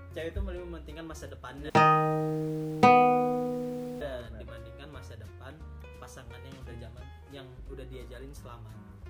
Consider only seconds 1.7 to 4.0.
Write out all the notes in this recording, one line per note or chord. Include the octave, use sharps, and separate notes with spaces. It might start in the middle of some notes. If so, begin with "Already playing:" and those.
D#3 D#5
B3